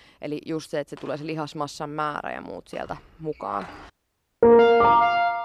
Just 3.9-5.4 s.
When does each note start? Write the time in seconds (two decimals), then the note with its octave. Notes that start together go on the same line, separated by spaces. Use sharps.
4.42 A#3 A#4
4.59 F5
4.80 A#5 D6
5.00 F5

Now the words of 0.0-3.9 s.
Eli just se, että se tulee se lihasmassan määrä ja muut sieltä mukaan.